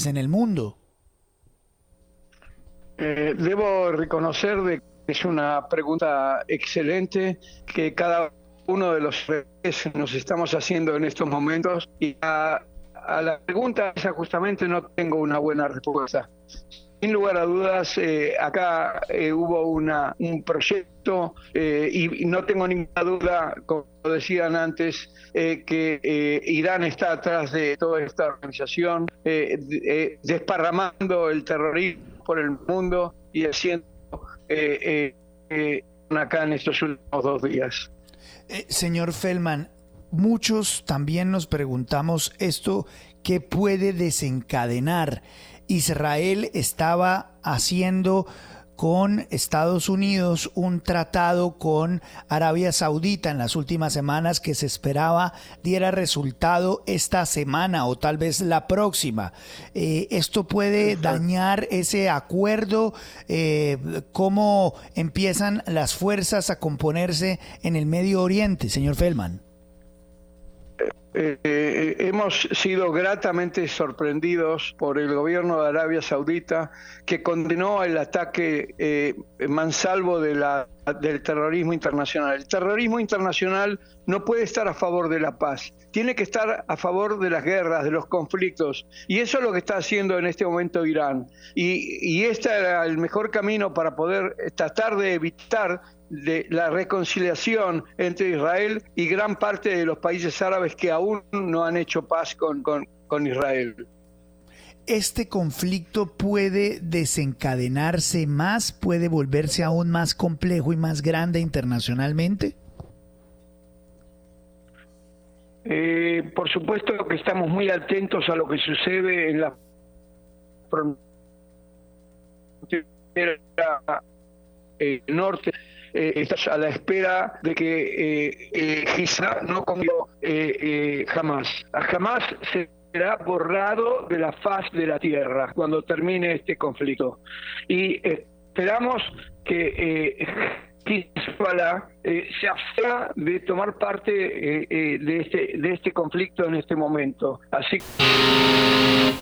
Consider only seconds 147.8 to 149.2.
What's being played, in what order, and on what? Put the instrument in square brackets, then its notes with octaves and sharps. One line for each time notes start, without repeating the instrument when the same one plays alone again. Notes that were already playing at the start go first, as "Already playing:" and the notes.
[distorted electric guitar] C3 G#3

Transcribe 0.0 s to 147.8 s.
en el mundo? Eh, debo reconocer de que es una pregunta excelente que cada uno de los nos estamos haciendo en estos momentos y a, a la pregunta esa justamente no tengo una buena respuesta. Sin lugar a dudas, eh, acá eh, hubo una, un proyecto eh, y, no tengo ninguna duda, como decían antes, que Irán está atrás de toda esta organización, desparramando el terrorismo por el mundo y haciendo acá en estos últimos dos días. señor Feldman, muchos también nos preguntamos esto, ¿qué puede desencadenar? Israel estaba haciendo con Estados Unidos un tratado con Arabia Saudita en las últimas semanas que se esperaba diera resultado esta semana o tal vez la próxima. Eh, ¿Esto puede dañar ese acuerdo? Eh, ¿Cómo empiezan las fuerzas a componerse en el Medio Oriente, señor Feldman? Eh, Eh, hemos sido gratamente sorprendidos por el gobierno de Arabia Saudita que condenó el ataque eh, mansalvo de la, del terrorismo internacional. El terrorismo internacional no puede estar a favor de la paz, tiene que estar a favor de las guerras, de los conflictos. Y eso es lo que está haciendo en este momento Irán. Y, y este era el mejor camino para poder tratar de evitar la reconciliación entre Israel y gran parte de los países árabes que aún no han hecho paz con, con, Israel. ¿Este conflicto puede desencadenarse más, puede volverse aún más complejo y más grande internacionalmente? Eh, por supuesto que estamos muy atentos a lo que sucede en la frontera eh, norte eh, estás a la espera de que eh, eh no comió eh, jamás. Jamás será borrado de la faz de la tierra cuando termine este conflicto. Y esperamos que Hezbollah se abstenga de tomar parte de, este, de este conflicto en este momento, así